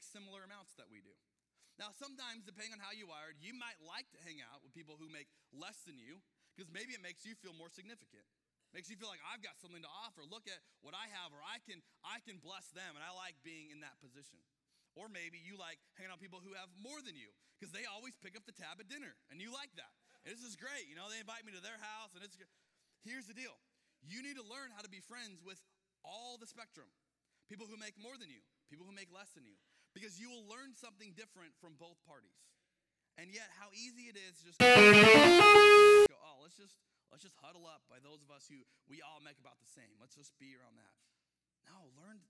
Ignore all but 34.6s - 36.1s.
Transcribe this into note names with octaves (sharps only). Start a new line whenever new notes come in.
B3
G#3
G#3
A3
D4
F4
G#4
G#4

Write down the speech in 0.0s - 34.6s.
similar amounts that we do. Now, sometimes, depending on how you wired, you might like to hang out with people who make less than you because maybe it makes you feel more significant. Makes you feel like I've got something to offer. Look at what I have, or I can I can bless them, and I like being in that position. Or maybe you like hanging out with people who have more than you because they always pick up the tab at dinner, and you like that. And this is great. You know, they invite me to their house, and it's. Here's the deal: you need to learn how to be friends with all the spectrum. People who make more than you, people who make less than you, because you will learn something different from both parties. And yet, how easy it is to just